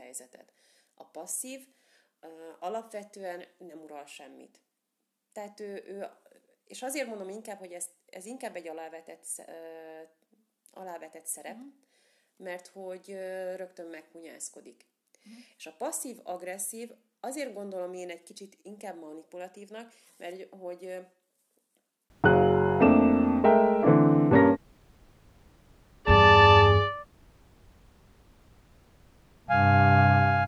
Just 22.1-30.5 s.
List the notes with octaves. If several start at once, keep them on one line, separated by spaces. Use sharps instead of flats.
F#1 F#3 G#4 F5 F#6
F2 A3 A#3 D4 E7
G#3 A3 A#4 E5 G5
D3 E3 A3 C4 D4 E4
G2 A#3 C#4 A#4 A#6
E2 G2 G#4 D5 A5
G2 C3 F5 G#5